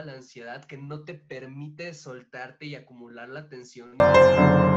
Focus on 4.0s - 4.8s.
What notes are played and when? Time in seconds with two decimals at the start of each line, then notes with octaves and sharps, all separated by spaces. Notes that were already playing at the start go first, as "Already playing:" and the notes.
Already playing: F#1 F#2 D3 C5 D5
4.14 C5
4.38 F#1 F#2 D3